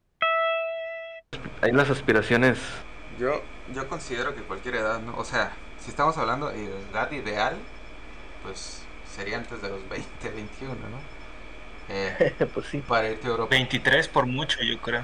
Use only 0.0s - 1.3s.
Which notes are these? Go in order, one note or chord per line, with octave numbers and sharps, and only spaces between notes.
E5